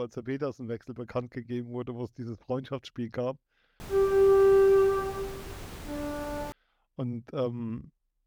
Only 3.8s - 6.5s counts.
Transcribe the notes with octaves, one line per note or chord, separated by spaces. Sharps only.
G4
G4
D4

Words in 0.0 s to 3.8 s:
als der Petersen-Wechsel bekannt gegeben wurde, wo es dieses Freundschaftsspiel gab.